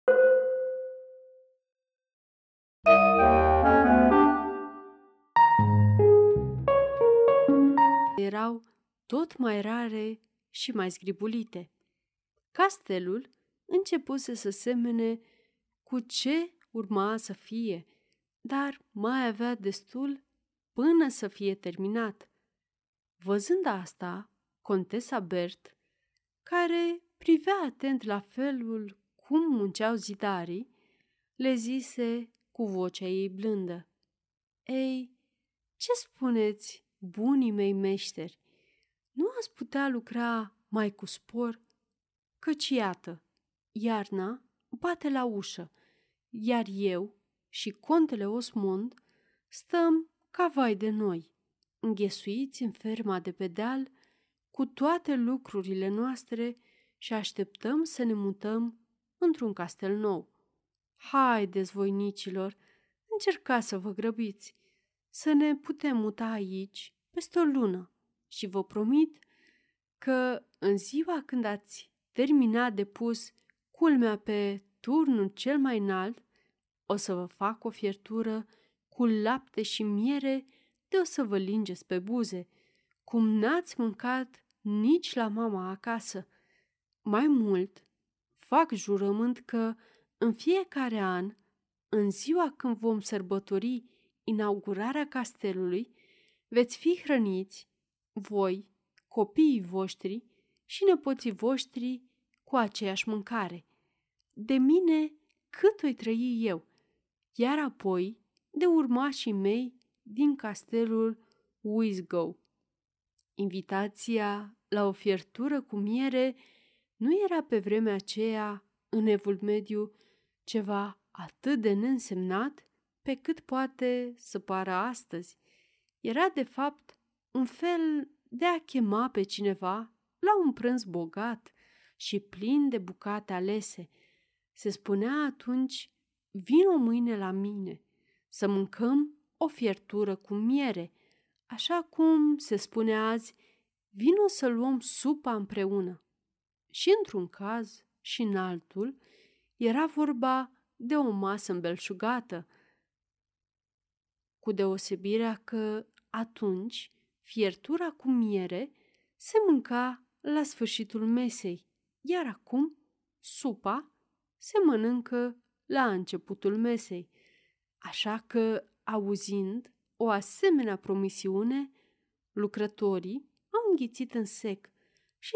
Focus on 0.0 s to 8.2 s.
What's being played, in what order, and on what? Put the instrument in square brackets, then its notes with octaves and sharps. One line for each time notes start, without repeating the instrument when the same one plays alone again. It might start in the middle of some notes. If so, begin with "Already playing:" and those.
[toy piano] C5
[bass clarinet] C2 [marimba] E5 [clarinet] D#6
[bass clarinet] D#2 [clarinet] G5
[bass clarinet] F2 [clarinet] C#4
[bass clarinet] D2 [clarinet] B3
[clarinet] D4 [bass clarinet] G4
[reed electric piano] A#5
G#2
G#4
C2
C#5
A#4
C#5
C#4
A#5